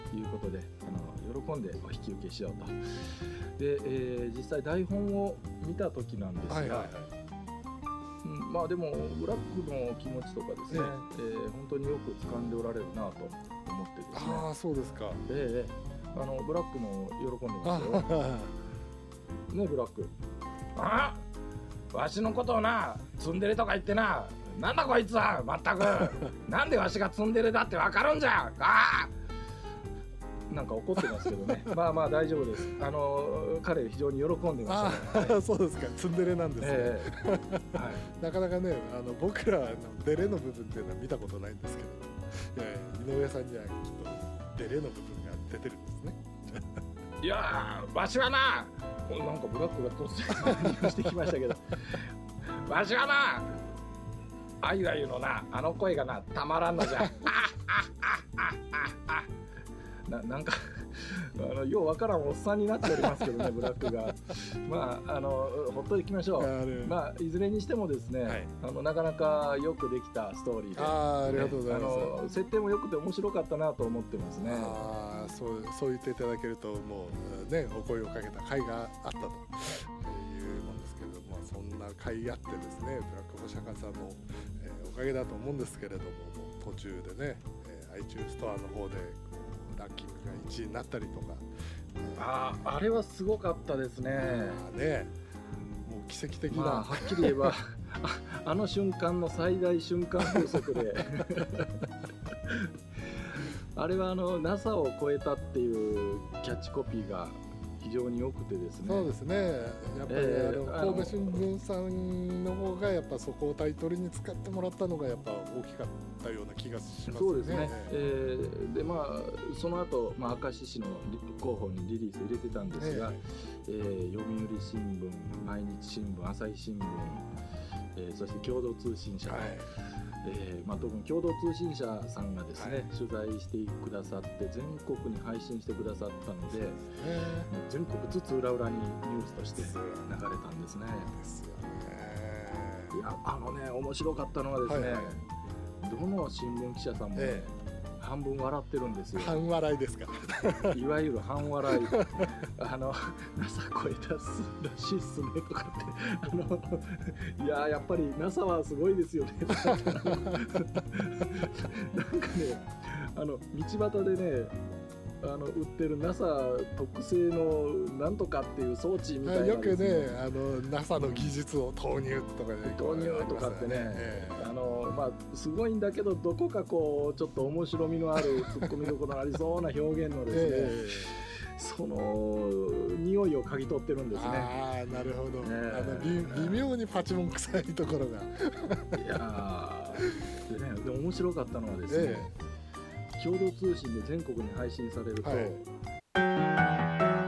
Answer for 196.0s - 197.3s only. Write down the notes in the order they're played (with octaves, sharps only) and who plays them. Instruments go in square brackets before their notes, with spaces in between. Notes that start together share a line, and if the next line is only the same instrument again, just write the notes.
[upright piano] F#3 [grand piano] G5 G6
[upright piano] D#3
[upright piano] E2 [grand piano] F#5 F#6
[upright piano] E2
[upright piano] F#3 [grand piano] E5 E6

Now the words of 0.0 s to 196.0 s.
いうことであの喜んでお引き受けしようと。で、えー実際台本を見た時なんですが、ーはいはいはい。うんまあでもブラックの気持ちとかですね、ええー本当によく掴んでおられるなと思ってですね。ああそうですか。ええええ。あのブラックも喜んでますよ。あねブラックあわしのことをなツンデレとか言ってななんだこいつはまったく。なんでわしがツンデレだってわかるんじゃ。ああなんか怒ってますけどね。まあまあ大丈夫です。あの彼非常に喜んでましたね、ああそうですか。ツンデレなんですね、ええ。はい。なかなかねあの僕らのデレの部分っていうのは見たことないんですけど。いや井上さんにはきっとデレの部分が出てるんですね。いやーわしはななんかブラックが突然してきましたけど。わしはなあゆあゆのなあの声がなたまらんのじゃ。ななんかあのようわからんおっさんになっておりますけどね ブラックが。まああのほっといきましょう。まあいずれにしてもですね、はい。あのなかなかよくできたストーリーでああありがとうございます、設定も良くて面白かったなと思ってますね。ああそうそう言っていただけるともうねお声をかけた甲斐があったと。いうもんですけれどもそんな甲斐あってですねブラックホシャカさんの、かげだと思うんですけれども 途中でね、えー iTunes ストアの方で ランキングが1位になったりとか、あああれはすごかったですね。まあねもう奇跡的な、まあ、はっきり言えばああの瞬間の最大瞬間風速で。あれはあの NASA を超えたっていうキャッチコピーが非 常に良くてですね。そうですね。やっぱり、えーあの神戸新聞さんの方がやっぱそこをタイトルに使ってもらったのがやっぱ大きかったような気がしますそうですね、ええーでまあその後、まあ明石市の候補にリリース入れてたんですが、えー読売新聞毎日新聞朝日新聞、えーそして共同通信社、はいえーまあ、特に共同通信社さんがですね、はい。取材してくださって全国に配信してくださったのでね。もう全国津々浦々にニュースとして流れたんですね。ですよいねやあのね面白かったのはですね、はいはいどの新聞記者さんもね、え半分笑ってるんですよ。半笑いですか？いわゆる半笑い。あの NASA 超えたすらしいっすねとかって。あの いややっぱり NASA はすごいですよね。なんかねあの道端でね あの売ってる NASA 特製のなんとかっていう装置みたいなよ。くねあの NASA の技術を投入とかで導入とかってね、ええあのまあ、すごいんだけどどこかこうちょっと面白みのある ツッコミどころのありそうな表現のですね、え その匂いを嗅ぎ取ってるんえですね。ああなるほど、ええ。あの微微妙にパチモン臭いところが。いやーでね、で面白かったのはですね、共同通信で全国に配信されると、はい。